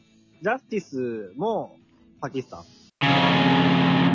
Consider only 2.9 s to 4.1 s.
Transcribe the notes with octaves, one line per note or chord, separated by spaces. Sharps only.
F2 C#3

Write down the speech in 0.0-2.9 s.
ジャスティスもパキスタン？